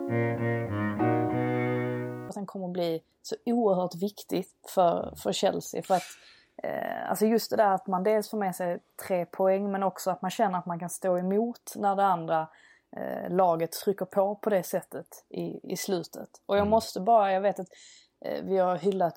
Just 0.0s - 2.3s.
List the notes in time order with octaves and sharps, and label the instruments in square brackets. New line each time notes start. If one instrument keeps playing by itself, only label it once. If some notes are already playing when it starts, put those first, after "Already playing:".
Already playing: [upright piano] C#4 F4
[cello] A#2
A#2
G#2
[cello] A#2 [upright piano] D#4 F#4
[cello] B2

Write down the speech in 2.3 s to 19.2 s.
att den kommer att bli så oerhört viktig för, för Chelsea. För att alltså just det där att man dels får med sig tre poäng men också att man känner att man kan stå emot när det andra eh, laget trycker på på det sättet i, i slutet. Och jag måste bara, jag vet att eh, Eh, vi har hyllat